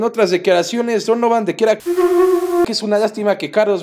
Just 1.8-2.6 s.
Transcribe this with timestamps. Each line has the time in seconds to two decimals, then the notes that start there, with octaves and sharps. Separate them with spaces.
1.86 F4
1.96 F#4
2.01 F4
2.16 F#4
2.31 F4
2.47 F4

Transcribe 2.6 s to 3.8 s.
que es una lástima que Carlos